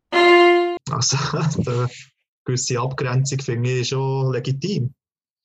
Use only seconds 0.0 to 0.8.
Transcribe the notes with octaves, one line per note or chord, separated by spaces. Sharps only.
F4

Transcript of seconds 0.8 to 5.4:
Also, eine gewisse Abgrenzung finde ich schon legitim.